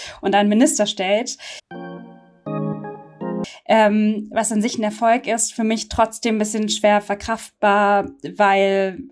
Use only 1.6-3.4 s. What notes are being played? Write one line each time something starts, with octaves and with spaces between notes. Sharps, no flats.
F3 A#3 C#4 G5
D#3 G#3 C#4 D#5
G#4
F3 G#3 C4 A#4